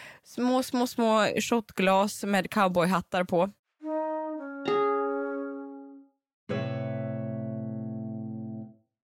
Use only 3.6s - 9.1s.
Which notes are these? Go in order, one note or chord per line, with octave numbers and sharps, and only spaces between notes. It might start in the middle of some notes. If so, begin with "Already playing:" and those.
D#4
C#4
G#4 A#5
A2 C3 B4 C#5 E5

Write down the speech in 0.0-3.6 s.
små, små, små shotglas med cowboyhattar på.